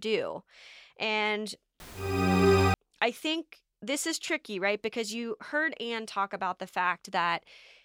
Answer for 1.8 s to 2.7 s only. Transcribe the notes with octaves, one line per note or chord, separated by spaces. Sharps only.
F#2 G4 D#6 D#7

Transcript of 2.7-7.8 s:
I think this is tricky, right? Because you heard Anne talk about the fact that